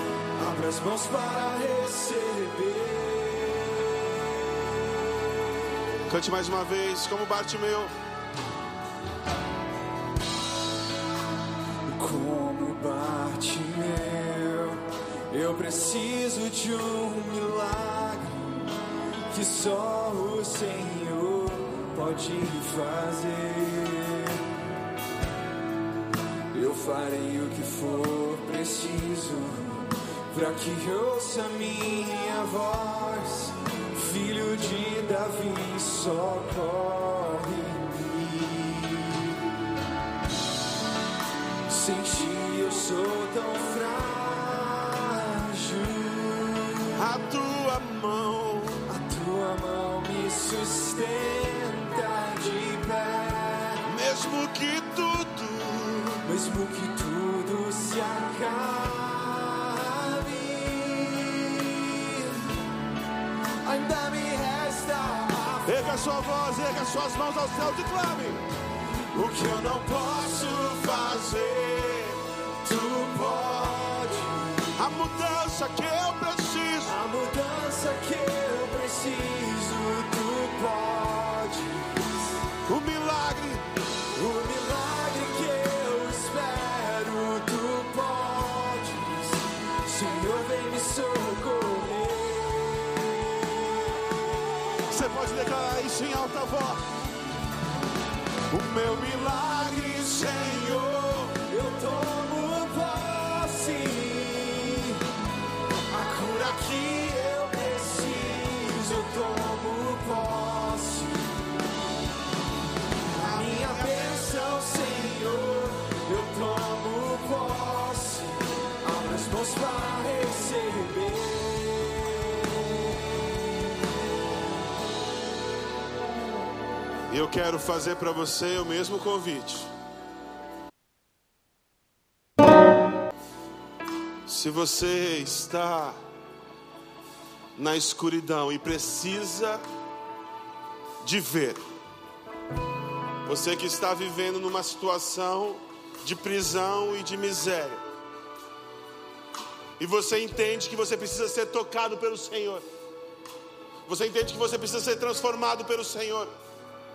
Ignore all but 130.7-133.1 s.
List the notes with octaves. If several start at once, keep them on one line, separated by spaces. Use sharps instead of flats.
F#3 G3 D4 D#4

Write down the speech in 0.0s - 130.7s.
Abra as mãos para receber. Cante mais uma vez, como Bartimeu. Como bate meu, eu preciso de um milagre que só o Senhor pode fazer. Eu farei o que for preciso para que ouça minha voz, filho de Davi, socorre-me. Sem ti eu sou tão frágil. A tua mão, A tua mão me sustenta de pé. mesmo que tudo, Mesmo que tudo se acabe, ainda me resta a Erga sua voz, erga suas mãos ao céu e clame. O que eu não posso fazer, tu pode. A mudança que eu preciso, A mudança que eu preciso, O meu milagre, Senhor, eu quero fazer para você o mesmo convite.